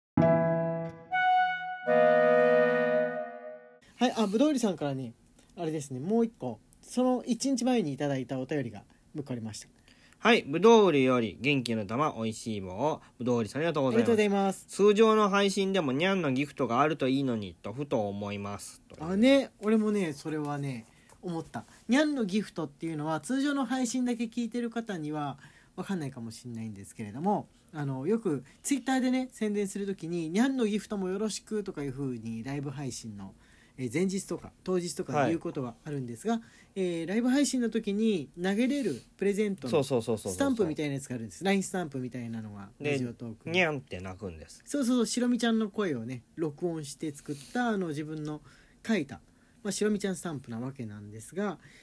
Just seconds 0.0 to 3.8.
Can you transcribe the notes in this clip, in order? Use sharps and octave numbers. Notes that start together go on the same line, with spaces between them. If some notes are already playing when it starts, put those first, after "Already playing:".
E3 E4
F#5
E3 A#3 B3 B4 D#5